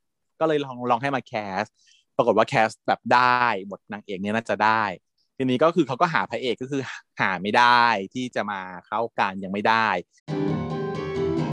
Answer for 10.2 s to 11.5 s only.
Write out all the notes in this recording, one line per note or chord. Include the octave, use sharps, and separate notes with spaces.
D#3 E3 G3 G#3 C4 D4
A#2 F#5
G#3 C4 G4
G4 A4 C#5
B2 E3 E4
C#3 G#3 A#3 C5 F#5 G#5